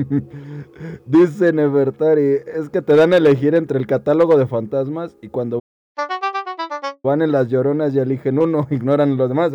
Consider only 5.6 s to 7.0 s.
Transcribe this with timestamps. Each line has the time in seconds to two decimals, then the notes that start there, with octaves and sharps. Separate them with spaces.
5.98 D4
6.10 F#4
6.22 G4
6.34 G4
6.46 F#4
6.59 E4
6.71 D4
6.83 C#4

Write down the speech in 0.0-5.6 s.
Dice Nevertari, es que te dan a elegir entre el catálogo de fantasmas y cuando